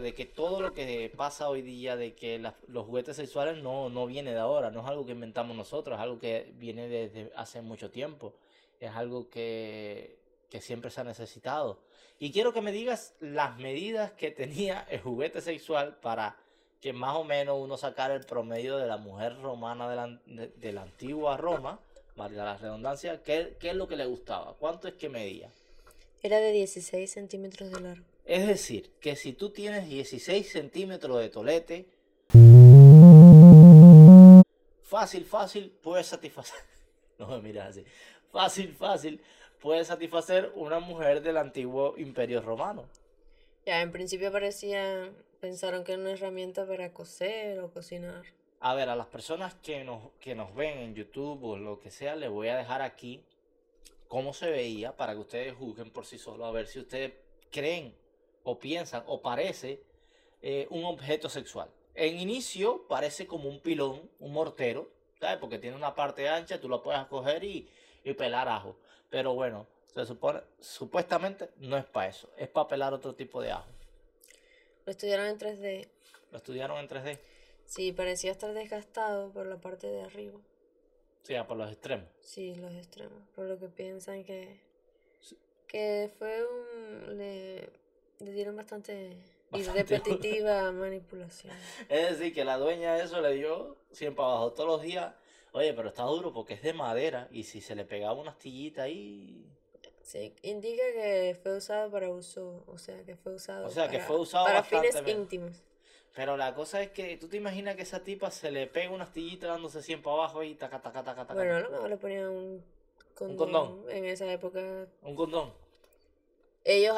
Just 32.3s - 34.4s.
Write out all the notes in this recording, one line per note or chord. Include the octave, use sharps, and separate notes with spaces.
A#2
B2
C#3
D#3
F3
D#3
F3
D#3
F3
D#3
F3
D#3
F3
D#3
F#3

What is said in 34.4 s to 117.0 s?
fácil, fácil, puedes satisfacer. No me miras así. Fácil, fácil, puedes satisfacer una mujer del antiguo imperio romano. Ya, en principio parecía, pensaron que era una herramienta para coser o cocinar. A ver, a las personas que nos, que nos ven en YouTube o lo que sea, les voy a dejar aquí cómo se veía para que ustedes juzguen por sí solos, a ver si ustedes creen o piensan o parece eh, un objeto sexual. En inicio parece como un pilón, un mortero, ¿sabes? Porque tiene una parte ancha, tú lo puedes coger y, y pelar ajo. Pero bueno, se supone, supuestamente no es para eso, es para pelar otro tipo de ajo. Lo estudiaron en 3D. Lo estudiaron en 3D, Sí, parecía estar desgastado por la parte de arriba. o sea, por los extremos. Sí, los extremos. Por lo que piensan que, Sí. que fue un... Le, le dieron bastante, Bastante. repetitiva manipulación. Es decir, que la dueña de eso le dio 100 para abajo todos los días. Oye, pero está duro porque es de madera y si se le pegaba una astillita ahí... Sí, indica que fue usado para uso, o sea, que fue usado O sea, que para, fue usado para fines bien. íntimos. Pero la cosa es que tú te imaginas que esa tipa se le pega una astillita dándose 100 para abajo y taca, taca, taca, taca. Bueno, a lo mejor le ponían un condón, condón. en esa época. Un condón. Ellos